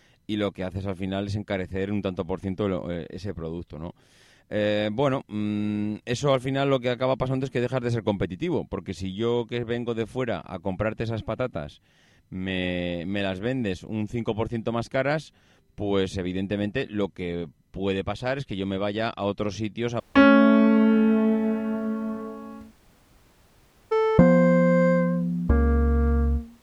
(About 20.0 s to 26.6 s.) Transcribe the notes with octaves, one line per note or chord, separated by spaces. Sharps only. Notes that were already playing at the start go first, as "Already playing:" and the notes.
A3 C#4
A4
F3 B3 C5
C#2 A#3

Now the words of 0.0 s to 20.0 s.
y lo que haces al final es encarecer un tanto por ciento eh, ese producto, ¿no? Eh, bueno, mm, eso al final lo que acaba pasando es que dejas de ser competitivo, porque si yo que vengo de fuera a comprarte esas patatas me, me las vendes un 5% más caras, pues evidentemente lo que puede pasar es que yo me vaya a otros sitios a